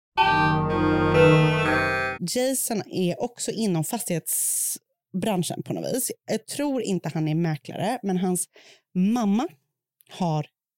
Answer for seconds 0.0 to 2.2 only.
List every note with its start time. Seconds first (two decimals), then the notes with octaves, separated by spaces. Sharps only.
0.18 F#1 D#3 G4 A5
0.69 F3
1.14 A3 B4
1.65 C3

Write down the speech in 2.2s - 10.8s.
Jason är också inom fastighetsbranschen på något vis. Jag tror inte han är mäklare, men hans mamma har